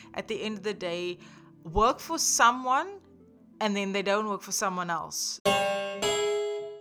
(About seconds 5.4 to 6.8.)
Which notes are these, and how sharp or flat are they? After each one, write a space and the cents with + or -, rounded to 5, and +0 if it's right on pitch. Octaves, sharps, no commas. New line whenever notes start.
G3 +20 C#5 -35
E4 +0 G#4 +0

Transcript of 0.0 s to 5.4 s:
at the end of the day work for someone and then they don't work for someone else.